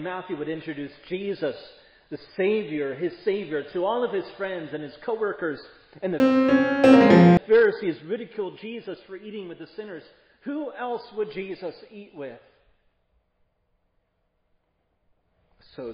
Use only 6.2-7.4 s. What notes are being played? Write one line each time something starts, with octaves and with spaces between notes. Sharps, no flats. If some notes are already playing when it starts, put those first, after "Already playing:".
Already playing: C4
C#4
C4
A#3
G#3
F3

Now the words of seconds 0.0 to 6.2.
Matthew would introduce Jesus, the Savior, his Savior, to all of his friends and his coworkers, and the